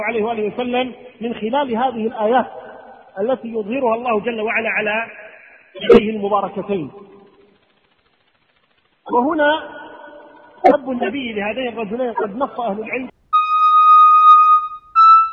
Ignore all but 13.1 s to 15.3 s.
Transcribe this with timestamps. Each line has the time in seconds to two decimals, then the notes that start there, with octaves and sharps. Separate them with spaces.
13.33 D#6
14.95 E6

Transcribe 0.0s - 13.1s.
عليه وآله وسلم من خلال هذه الآيات التي يظهرها الله جل وعلا على يديه المباركتين. وهنا سب النبي لهذين الرجلين قد نص أهل العلم